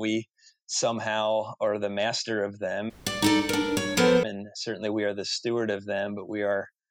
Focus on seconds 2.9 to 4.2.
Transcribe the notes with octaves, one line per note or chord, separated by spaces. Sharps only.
D5
D#4 A4 D5
D4 A#4
C#5
F3 B3 A4 A#4 C5